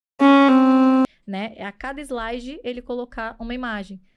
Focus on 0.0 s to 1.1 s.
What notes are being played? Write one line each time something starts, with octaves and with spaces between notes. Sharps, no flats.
C#4
C4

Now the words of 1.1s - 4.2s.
né? A cada slide, ele colocar uma imagem.